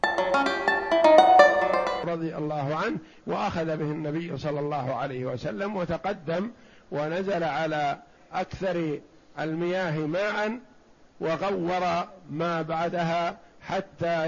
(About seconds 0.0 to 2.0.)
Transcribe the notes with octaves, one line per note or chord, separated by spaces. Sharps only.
A5
F#3
C#4
G4
A5
E4
D#4
F#5
D5
F#3
C5
B4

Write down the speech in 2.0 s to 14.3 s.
رضي الله عنه وأخذ به النبي صلى الله عليه وسلم وتقدم ونزل على أكثر المياه ماء وغور ما بعدها حتى